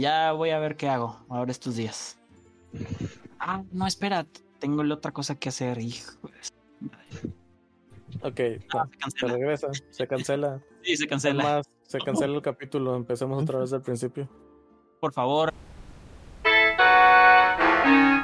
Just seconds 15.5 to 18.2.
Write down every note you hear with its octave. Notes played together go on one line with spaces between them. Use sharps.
E4 A4
D#2 F#3 F#4 A4 B4 F#5
E2 A2 E3 F3
D#3 C#4